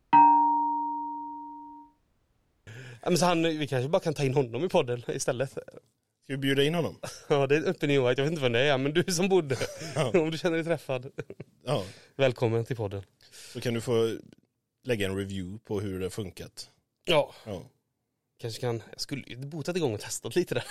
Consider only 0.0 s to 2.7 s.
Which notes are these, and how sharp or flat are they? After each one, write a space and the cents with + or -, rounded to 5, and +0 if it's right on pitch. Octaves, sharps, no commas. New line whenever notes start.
D4 +0 A#5 +5